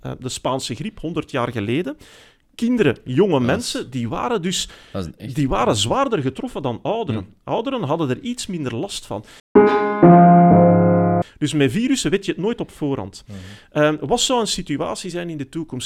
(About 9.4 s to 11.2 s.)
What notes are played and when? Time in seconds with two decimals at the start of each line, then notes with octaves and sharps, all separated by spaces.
9.55 G#3
10.03 F3
10.50 G#2